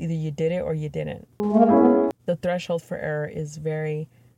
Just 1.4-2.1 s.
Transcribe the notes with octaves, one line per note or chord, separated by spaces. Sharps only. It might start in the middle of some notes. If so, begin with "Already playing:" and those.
Already playing: G#3
A3
A#3
C#4 E4 G#4
B3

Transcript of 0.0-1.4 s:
Either you did it or you didn't.